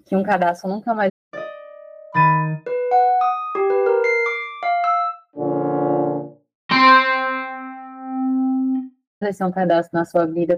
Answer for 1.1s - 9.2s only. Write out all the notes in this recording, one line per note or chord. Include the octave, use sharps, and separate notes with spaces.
D5 D#5
D#3 B5 A6 D#7
B4
F#5
D#6
G4
B4
A#4
C7
D6
F5
E6
A#2 D3 F3 C#4
C4 C6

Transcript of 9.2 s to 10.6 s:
vai ser um cadastro na sua vida.